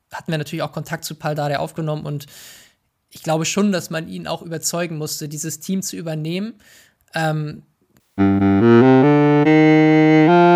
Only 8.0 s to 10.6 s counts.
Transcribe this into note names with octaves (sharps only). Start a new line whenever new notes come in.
G2
G2
A#2
C3
D3
D#3
F3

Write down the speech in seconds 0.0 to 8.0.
hatten wir natürlich auch Kontakt zu Paldade aufgenommen und ich glaube schon, dass man ihn auch überzeugen musste, dieses Team zu übernehmen. Ähm,